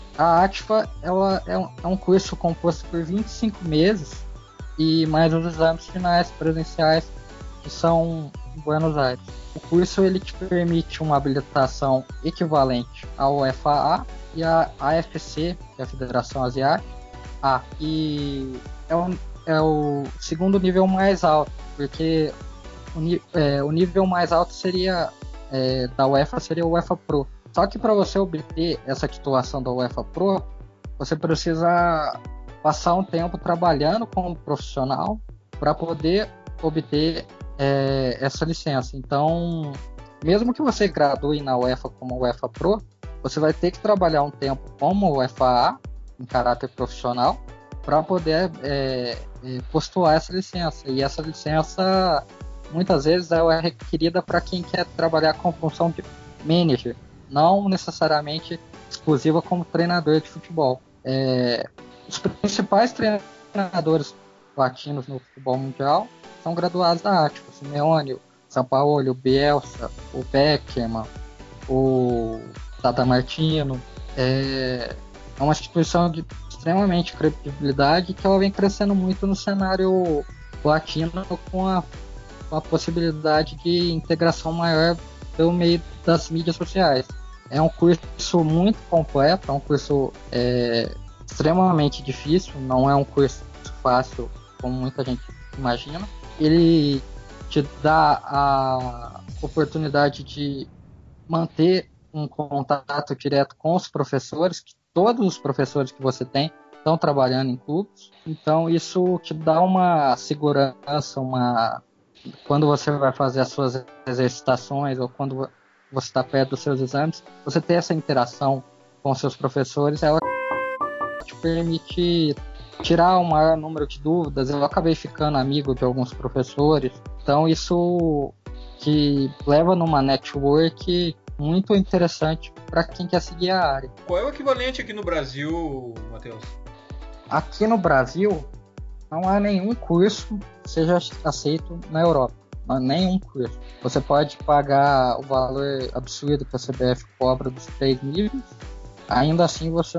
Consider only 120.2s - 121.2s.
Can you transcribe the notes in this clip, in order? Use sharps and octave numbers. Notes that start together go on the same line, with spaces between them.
C5 B5
C6
D5 D6
D6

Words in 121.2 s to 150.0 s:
te permite tirar o maior número de dúvidas. Eu acabei ficando amigo de alguns professores, então isso que leva numa network muito interessante para quem quer seguir a área. Qual é o equivalente aqui no Brasil, Matheus? Aqui no Brasil não há nenhum curso que seja aceito na Europa nenhum curso. Você pode pagar o valor absurdo que a CBF cobra dos três níveis, ainda assim você